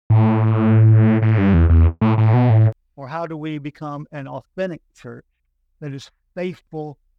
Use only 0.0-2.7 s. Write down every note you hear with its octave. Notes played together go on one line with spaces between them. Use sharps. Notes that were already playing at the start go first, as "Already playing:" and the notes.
A2
A2
G2
E2
E2
A2
A2
B2
A2